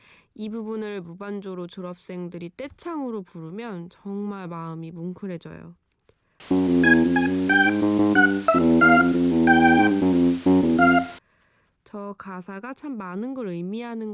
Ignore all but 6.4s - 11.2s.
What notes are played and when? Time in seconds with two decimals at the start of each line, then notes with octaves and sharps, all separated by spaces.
6.51 F#2
6.67 F2
6.84 E2 G#5
7.05 F2
7.16 G#5
7.27 F#2
7.49 G2 G5
7.66 G#2
7.82 G#2
7.99 G#2
8.15 G2 F#5
8.48 E5
8.54 F2
8.59 E2
8.81 E2 F5
8.98 F2
9.14 F2
9.31 E2
9.47 G5
9.78 G#2
9.90 G2
10.01 F#2
10.12 F2
10.46 F#2
10.62 E2
10.78 F2 F5